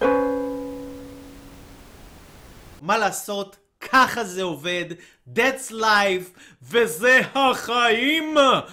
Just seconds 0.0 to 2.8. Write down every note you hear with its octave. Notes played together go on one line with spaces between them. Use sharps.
C#4 B4 C5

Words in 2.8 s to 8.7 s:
מה לעשות? ככה זה עובד, that's life, וזה החיים!